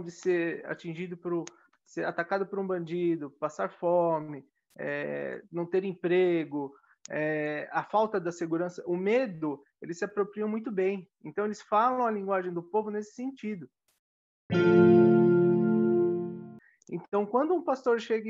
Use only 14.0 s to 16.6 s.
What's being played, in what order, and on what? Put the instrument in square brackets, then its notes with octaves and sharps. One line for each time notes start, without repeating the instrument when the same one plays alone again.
[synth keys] A2 C#3 F3 A3 F4